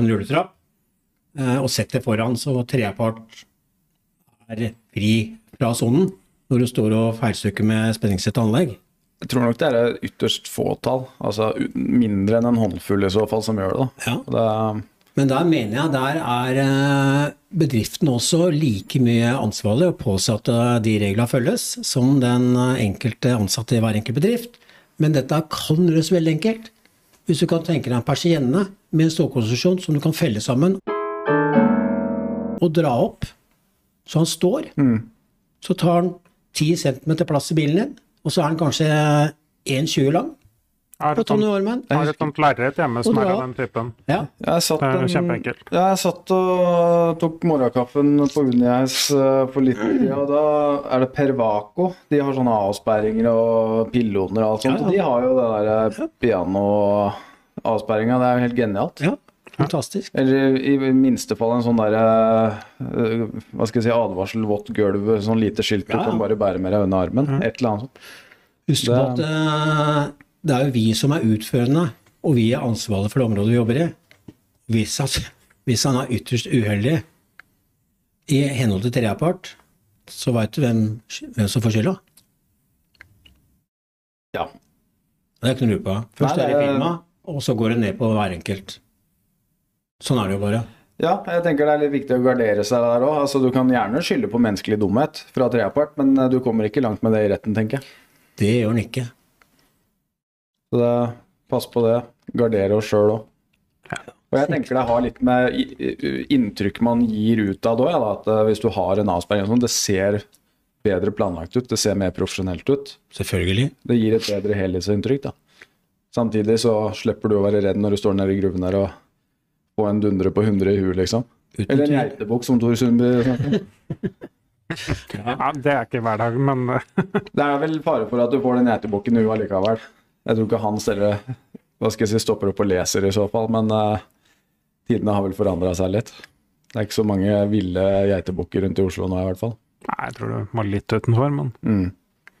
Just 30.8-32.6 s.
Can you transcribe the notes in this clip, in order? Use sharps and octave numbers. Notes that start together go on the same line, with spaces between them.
E4 G#4 C6
D#3 D4 A4 D5 G#5 G6
E2 G#3 A#3 C#5 E5 F#5